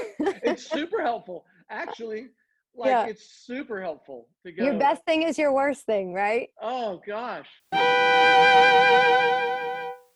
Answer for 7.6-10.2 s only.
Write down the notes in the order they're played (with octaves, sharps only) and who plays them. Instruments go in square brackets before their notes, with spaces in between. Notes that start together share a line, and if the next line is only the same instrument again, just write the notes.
[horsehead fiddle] B4 G5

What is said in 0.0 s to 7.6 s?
it's super helpful. Actually, like yeah. it's super helpful to go. Your best thing is your worst thing, right? Oh gosh.